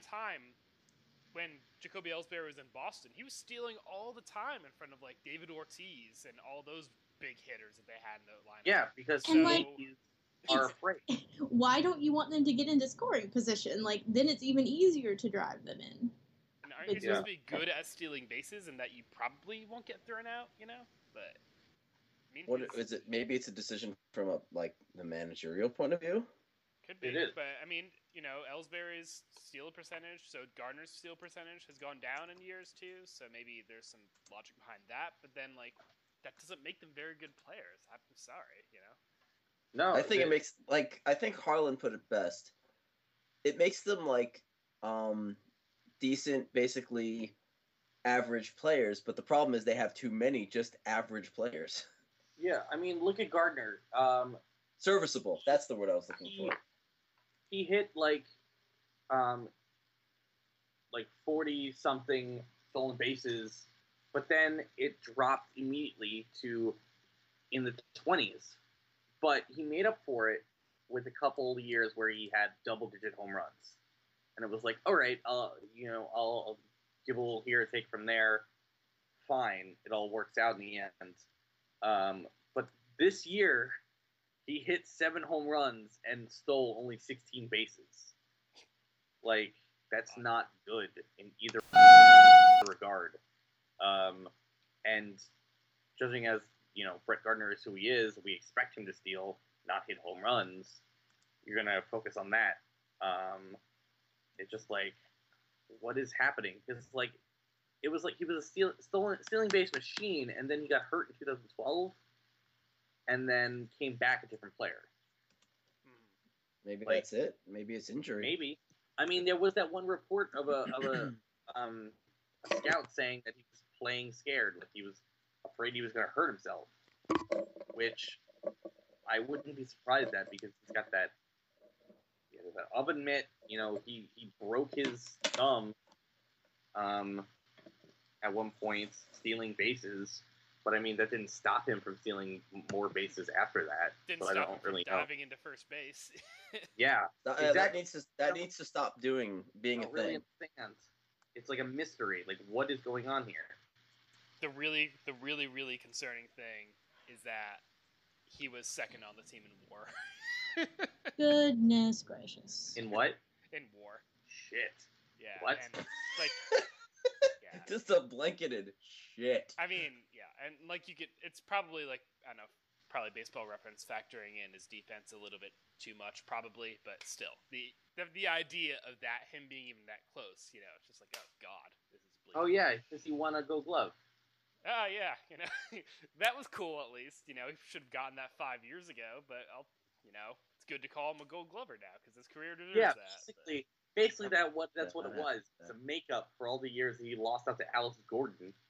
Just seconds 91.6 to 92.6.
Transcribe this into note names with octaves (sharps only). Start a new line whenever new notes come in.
F#5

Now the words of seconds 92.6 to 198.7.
regard. Um, and judging as you know Brett Gardner is who he is, we expect him to steal, not hit home runs. You're gonna focus on that. Um, it's just like, what is happening? Because like, it was like he was a steal, stolen, stealing base machine, and then he got hurt in 2012, and then came back a different player. Maybe like- that's it. Maybe it's injury. Maybe. I mean, there was that one report of a of a um, scout saying that he was playing scared, like he was afraid he was going to hurt himself. Which I wouldn't be surprised at because he's got that you know, that oven mitt. You know, he he broke his thumb um, at one point stealing bases. But I mean, that didn't stop him from stealing more bases after that. Didn't so I stop don't him from really know. diving into first base. Yeah, That, uh, that needs to that needs to stop doing being I a don't really thing. understand. It's like a mystery. Like, what is going on here? the really, the really, really concerning thing is that he was second on the team in WAR. Goodness gracious. In what? in WAR, Shit. yeah. What? And like, yeah. Just a blanketed shit. I mean, yeah, and like you could, it's probably like I don't know, probably baseball reference factoring in his defense a little bit too much, probably, but still, the the, the idea of that him being even that close, you know, it's just like, oh god, this is bleak. Oh yeah, because he won a Gold Glove. Ah, yeah, you know, that was cool at least. You know, he should have gotten that five years ago, but I'll, you know, it's good to call him a Gold Glover now because his career deserves Yeah, that. basically, basically that what that's what it was. It's a makeup for all the years that he lost out to Alex Gordon.